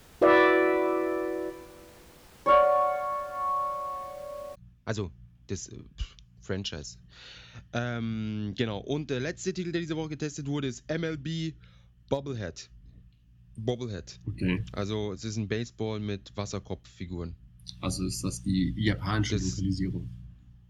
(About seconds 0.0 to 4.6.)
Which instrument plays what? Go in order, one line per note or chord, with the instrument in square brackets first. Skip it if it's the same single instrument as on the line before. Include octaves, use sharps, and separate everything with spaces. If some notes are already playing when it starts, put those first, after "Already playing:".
[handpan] E4 F#4 B4 D5 E5
[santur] C#5 D5 F5 F#5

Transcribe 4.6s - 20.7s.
Also das äh, Franchise. Ähm, genau. Und der letzte Titel, der diese Woche getestet wurde, ist MLB Bobblehead. Bobblehead. Okay. Also es ist ein Baseball mit Wasserkopffiguren. Also ist das die japanische Das- Lokalisierung.